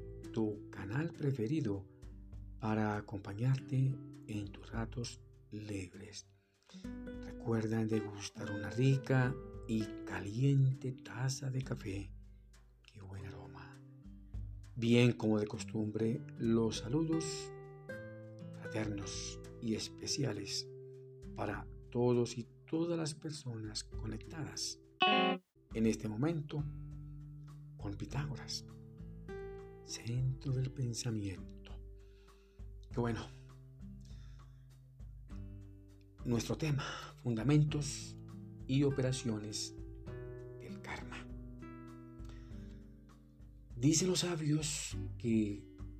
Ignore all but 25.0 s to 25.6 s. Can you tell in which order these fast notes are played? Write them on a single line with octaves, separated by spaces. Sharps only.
F#4 G#3 C4 F#3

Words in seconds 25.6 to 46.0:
en este momento con Pitágoras, centro del pensamiento. Que bueno, nuestro tema, fundamentos y operaciones del karma. Dicen los sabios que